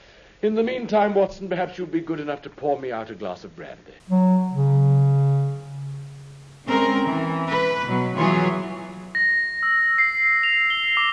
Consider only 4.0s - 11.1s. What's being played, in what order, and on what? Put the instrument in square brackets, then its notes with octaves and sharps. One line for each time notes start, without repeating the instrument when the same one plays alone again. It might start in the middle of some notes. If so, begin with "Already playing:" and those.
[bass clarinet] F#3
C#3
[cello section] G#3 C4 C#4 A#4
E3
B4
B2 F#3
E3 F#3 F4 G#4 C#5
[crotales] A#6
E6
C7
F7
G7
D6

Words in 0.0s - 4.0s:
In the meantime, Watson, perhaps you'll be good enough to pour me out a glass of brandy.